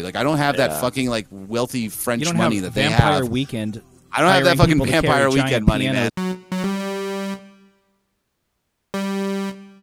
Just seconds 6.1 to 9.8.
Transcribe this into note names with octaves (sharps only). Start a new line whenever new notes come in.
F#3
F#3
G3
G3